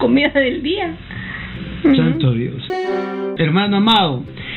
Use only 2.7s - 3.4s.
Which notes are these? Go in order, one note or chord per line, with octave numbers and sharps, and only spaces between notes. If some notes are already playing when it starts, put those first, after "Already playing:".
Already playing: F#4
G3 C4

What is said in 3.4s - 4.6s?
Hermano amado,